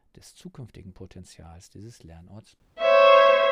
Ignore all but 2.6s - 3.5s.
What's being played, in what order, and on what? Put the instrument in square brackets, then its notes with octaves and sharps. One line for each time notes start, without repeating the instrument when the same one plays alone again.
[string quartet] C5 C#5 E5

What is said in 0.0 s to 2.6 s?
des zukünftigen Potenzials dieses Lernorts